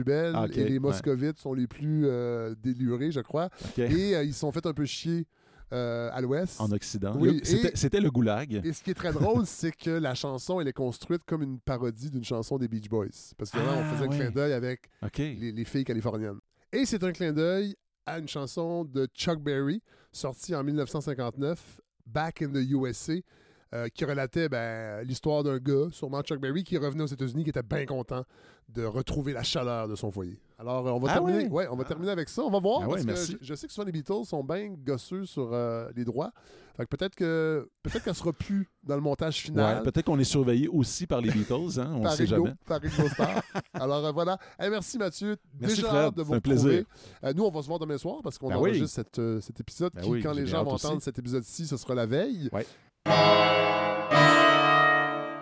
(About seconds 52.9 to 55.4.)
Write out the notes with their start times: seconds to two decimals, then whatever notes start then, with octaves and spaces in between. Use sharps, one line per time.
53.06 G#2 E3 G#3
54.11 D3 A#3 E4 D#5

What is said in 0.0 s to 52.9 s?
belles Ah, et les ouais. Moscovites sont les plus euh, délurées, je crois. Et euh, ils se sont fait un peu chier euh, à l'ouest. En Occident. Oui, C'était le goulag. Et ce qui est très drôle, c'est que la chanson, elle est construite comme une parodie d'une chanson des Beach Boys. Parce que là, Ah, on faisait un clin d'œil avec les, les filles californiennes. Et c'est un clin d'œil à une chanson de Chuck Berry, sortie en 1959, Back in the USA, euh, qui relatait ben, l'histoire d'un gars, sûrement Chuck Berry, qui revenait aux États-Unis, qui était bien content de retrouver la chaleur de son foyer. Alors, euh, on va, Ah terminer, ouais, on va terminer avec ça. On va voir, Ah ouais, parce que je, je sais que souvent les Beatles sont bien gosseux sur euh, les droits. Peut-être que peut-être qu'elle sera plus dans le montage final. Ouais, Peut-être qu'on est surveillé aussi par les Beatles, hein? on ne par sait Ringo, jamais. par Starr. Alors euh, voilà. Hey, merci Mathieu. Merci, Déjà Fred. de vous un plaisir. Euh, nous, on va se voir demain soir parce qu'on Ben oui. enregistre cette, euh, cet épisode Ben qui, oui, quand les gens vont aussi. entendre cet épisode-ci, ce sera la veille. Ouais.